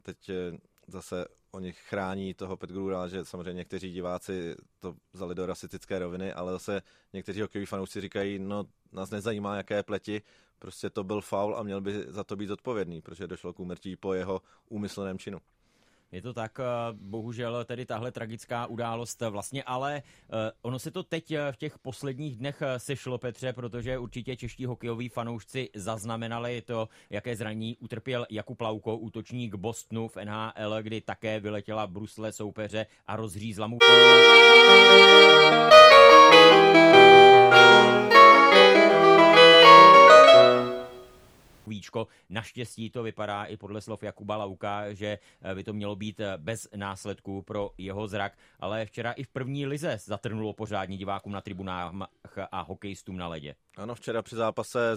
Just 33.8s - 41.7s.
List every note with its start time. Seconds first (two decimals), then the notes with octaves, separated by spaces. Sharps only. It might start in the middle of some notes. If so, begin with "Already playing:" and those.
Already playing: G4 A#4
33.88 B2
34.09 E4
34.28 A#3
34.49 B3
34.68 G3
34.89 G3
35.10 D#4
35.29 D#3
35.50 A#3
35.70 A#3 B4 D#5
35.90 A#3 A#4 C#5
36.10 D#4 A#4 C#5
36.30 E3 G#4 B4
36.51 G#3 G4
36.71 E3 E4
36.91 B2 G4
37.11 B2
37.31 B2
37.51 B2 G4 A#4
37.71 G#3
37.92 G#3
38.12 E4 A#4 C#5
38.32 C#4 A#4 C#5
38.52 G3 G#4 B4
38.72 G#3 E4
38.88 E3 G4
39.03 G4
39.13 G#3 E4
39.33 E3 G#4 B4
39.53 E3
39.63 A#4 C#5
39.74 G3
39.93 C#4 A#4 C#5
40.08 B4 D#5
40.14 C#4
40.23 C#5 E5
40.34 B2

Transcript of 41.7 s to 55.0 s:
víčko. Naštěstí to vypadá i podle slov Jakuba Lauka, že by to mělo být bez následků pro jeho zrak, ale včera i v první lize zatrnulo pořádně divákům na tribunách a hokejistům na ledě. Ano, včera při zápase